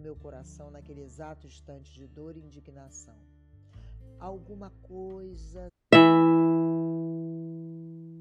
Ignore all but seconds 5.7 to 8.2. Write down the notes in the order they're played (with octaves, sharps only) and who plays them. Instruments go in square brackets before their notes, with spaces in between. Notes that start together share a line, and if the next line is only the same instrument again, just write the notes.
[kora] E3 E5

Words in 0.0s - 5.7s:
meu coração, naquele exato instante de dor e indignação, alguma coisa